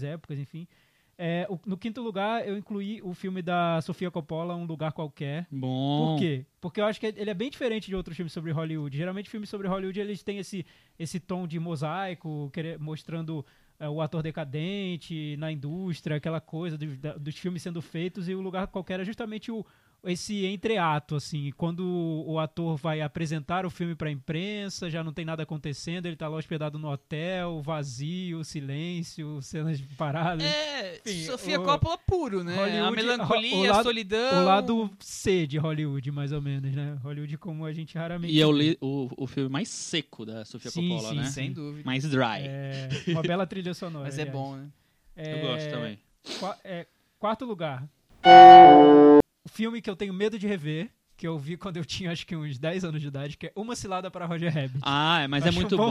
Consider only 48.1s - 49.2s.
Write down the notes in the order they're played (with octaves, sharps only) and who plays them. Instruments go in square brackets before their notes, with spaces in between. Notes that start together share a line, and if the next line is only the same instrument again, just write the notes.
[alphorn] F3 [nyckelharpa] F#5
[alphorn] D3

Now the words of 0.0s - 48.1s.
épocas, enfim. É, o- no quinto lugar, eu incluí o filme da Sofia Coppola, Um Lugar Qualquer. Bom. Por quê? Porque eu acho que ele é bem diferente de outros filmes sobre Hollywood. Geralmente filmes sobre Hollywood eles têm esse, esse tom de mosaico, querer- mostrando o ator decadente na indústria, aquela coisa da- dos filmes sendo feitos e o lugar qualquer é justamente o esse entreato assim, quando o ator vai apresentar o filme para a imprensa, já não tem nada acontecendo, ele tá lá hospedado no hotel, vazio, silêncio, cenas paradas. É, Enfim, Sofia o- Coppola puro, né? a Hollywood- melancolia, o lado- a solidão. O lado C de Hollywood, mais ou menos, né? Hollywood como a gente raramente E é o, o, o filme mais seco da Sofia Sim, Coppola, sim, né? sim. Sem dúvida. Mais dry. É, uma bela trilha sonora. Mas é aliás. bom, né? É, Eu gosto também. qua- é, quarto lugar,